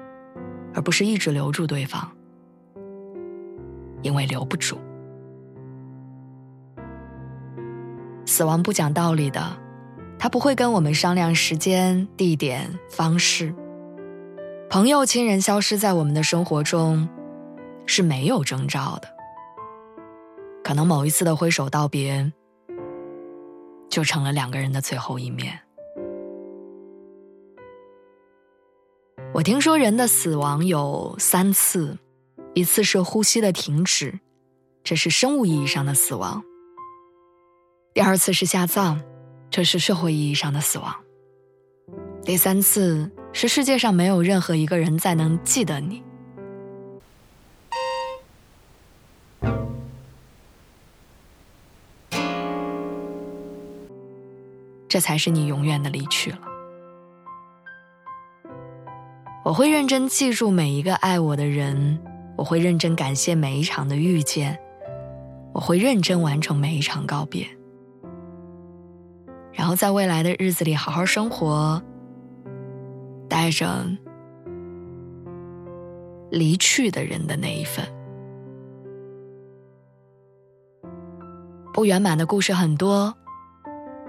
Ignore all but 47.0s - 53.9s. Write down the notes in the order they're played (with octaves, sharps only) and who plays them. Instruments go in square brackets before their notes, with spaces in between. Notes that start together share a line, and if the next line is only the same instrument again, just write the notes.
[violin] C5 [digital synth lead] A#5
[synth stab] C2 A2 C3 A#3
[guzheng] F3 G#3 A#3 C#4 D4 E4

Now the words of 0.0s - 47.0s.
而不是一直留住对方，因为留不住。死亡不讲道理的，他不会跟我们商量时间、地点、方式。朋友、亲人消失在我们的生活中，是没有征兆的。”可能某一次的挥手道别，就成了两个人的最后一面。我听说人的死亡有三次，一次是呼吸的停止，这是生物意义上的死亡；第二次是下葬，这是社会意义上的死亡；第三次是世界上没有任何一个人再能记得你，